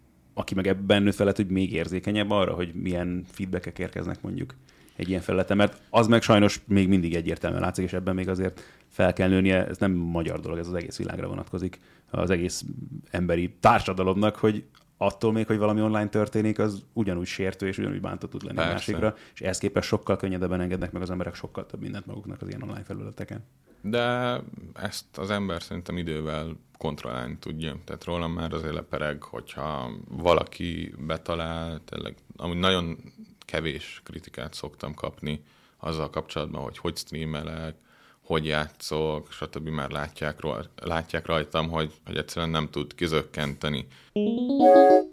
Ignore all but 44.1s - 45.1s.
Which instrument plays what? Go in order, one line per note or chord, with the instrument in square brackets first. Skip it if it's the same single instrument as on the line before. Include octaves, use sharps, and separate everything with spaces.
[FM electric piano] G#3
A#3
B3
C#4
[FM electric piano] B3 D#4 [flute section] G#4 C#5 F#5
[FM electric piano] C#4 E4
D#4 F#4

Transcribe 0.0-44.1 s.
aki meg ebben nőtt felett, hogy még érzékenyebb arra, hogy milyen feedbackek érkeznek mondjuk egy ilyen felületen, mert az meg sajnos még mindig egyértelműen látszik, és ebben még azért fel kell nőnie, ez nem magyar dolog, ez az egész világra vonatkozik, az egész emberi társadalomnak, hogy attól még, hogy valami online történik, az ugyanúgy sértő és ugyanúgy bántó tud lenni a Persze. másikra, és ehhez képest sokkal könnyedebben engednek meg az emberek sokkal több mindent maguknak az ilyen online felületeken. De ezt az ember szerintem idővel kontrollálni tudja. Tehát rólam már azért lepereg, hogyha valaki betalál, tényleg, amúgy nagyon kevés kritikát szoktam kapni azzal kapcsolatban, hogy hogy streamelek, hogy játszok, stb. már látják, látják rajtam, hogy, hogy egyszerűen nem tud kizökkenteni.